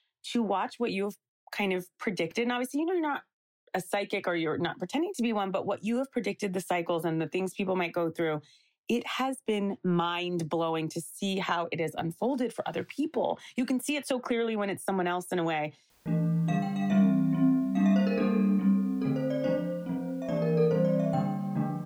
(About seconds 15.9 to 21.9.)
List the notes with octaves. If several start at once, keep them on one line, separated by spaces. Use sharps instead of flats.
E3 A3 D4
D3 G3 D4 F5
G5
F5
E3 G3 C4 E5
G3 C4
G3 A#3 D4 F5
E5
C5
A#4
G3 A#3 D4 A4
G3 C4
D3 A3 C4 A4
C5
D5
F3 A3 D4 C5
F3 C4
E5
E3 A#3 D4 D5
A#4
A4
E3 G3 C4 C5
D5
E5
D3 G3 A#3 D4 G5
D3 F3 A3 D4